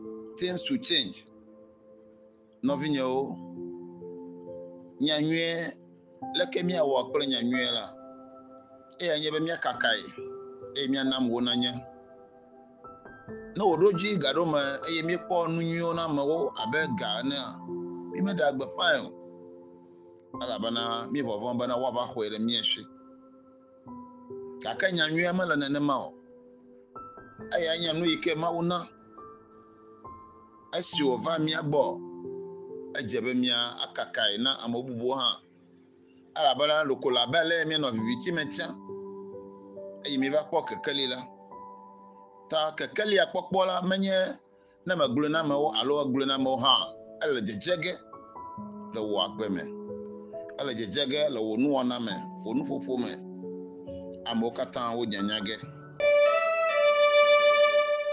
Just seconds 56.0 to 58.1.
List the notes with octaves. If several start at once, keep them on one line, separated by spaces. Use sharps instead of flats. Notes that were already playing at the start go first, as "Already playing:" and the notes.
Already playing: D5
E5
D5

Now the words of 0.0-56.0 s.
Things will change. Nɔvinyewo nyanyue leke miawɔ kple nyanyue la. Eya nye be miakakae emia nam wo nanya na wòɖo dzi gaɖo me eye míekpɔ nu nyuiwo na amewo abe ga ene a. Mí meɖe agbe fain o. Elabena mí vɔvɔm bena woava xɔe le mía si gake nyanyuia mele nenema o. Eya nye nu yi ke mawu na. Esi wòva mía gbɔ edze be mía akakae na ame bubuwo hã. Elabena loko abe ale míenɔ viviti me tsã eye mi va kpɔ kekeli la. Ta kekelia kpɔkpɔ la menye ne megblɔ na amewo alo egblɔ na amewo hã ele dzedze ge le wò agbe me. Ele dzedze ge le wò nuwɔna me wò nuƒoƒo me. Amewo katã wo nyanya ge